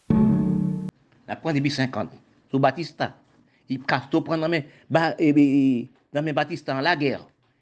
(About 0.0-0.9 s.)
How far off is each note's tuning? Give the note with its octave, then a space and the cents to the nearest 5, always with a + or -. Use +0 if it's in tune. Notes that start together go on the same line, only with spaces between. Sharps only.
D#3 -45 F#3 +0 A3 -30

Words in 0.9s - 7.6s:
la point début 50 sous Batista, il Castro prend dans mes eh, eh, dans mes Batista en la guerre.